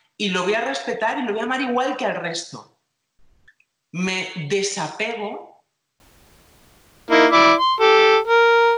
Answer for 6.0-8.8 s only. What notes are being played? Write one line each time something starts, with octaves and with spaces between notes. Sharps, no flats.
A#3 D#4 E4
E4 D5 D6
C6
G4 A4
A#4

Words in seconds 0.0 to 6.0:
y lo voy a respetar y lo voy a amar igual que al resto. Me desapego